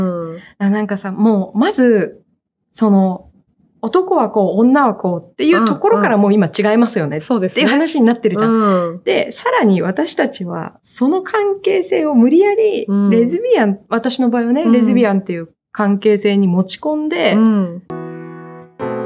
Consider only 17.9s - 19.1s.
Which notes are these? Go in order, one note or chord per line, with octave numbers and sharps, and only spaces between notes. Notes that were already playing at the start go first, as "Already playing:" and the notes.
Already playing: E3 B3 F#4
B2 A3 C4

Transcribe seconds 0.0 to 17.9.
ん。あなんかさ、もう、まず、その、男はこう、女はこうっていうところからもう今違いますよね。そうですね。っていう話になってるじゃん。うん。で、さらに私たちは、その関係性を無理やり、うんレズビアン、私の場合はね、うんレズビアンっていう関係性に持ち込んで、うん。